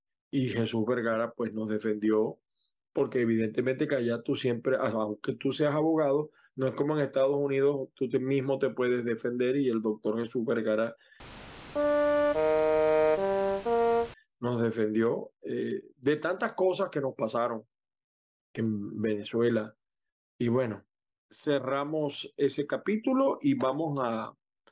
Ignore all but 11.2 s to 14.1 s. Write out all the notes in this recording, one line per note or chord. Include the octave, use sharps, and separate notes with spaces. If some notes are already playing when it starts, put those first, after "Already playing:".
D4
D#3
G3
A#3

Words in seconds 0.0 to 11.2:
y Jesús Vergara pues nos defendió porque evidentemente que allá tú siempre, aunque tú seas abogado, no es como en Estados Unidos, tú mismo te puedes defender y el doctor Jesús Vergara